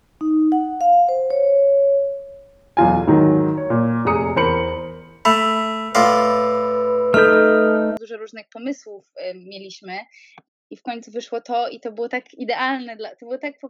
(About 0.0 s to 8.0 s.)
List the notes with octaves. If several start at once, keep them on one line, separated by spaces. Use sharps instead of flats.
D#4
F#5
F5
C5
C#5
B1 E2 F4 G#5
G#2 D#3 F#3
C#5
A#2
F1 G#4 A#5 D#6 C#7
E2 A#4 C5 B5 C#7 F#7
A3 B5
A2 F4 B4 D5
A3 D#4 A4 F6 G6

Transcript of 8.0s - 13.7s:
dużo różnych pomysłów y, mieliśmy i w końcu wyszło to i to było tak idealne, dla, to było tak po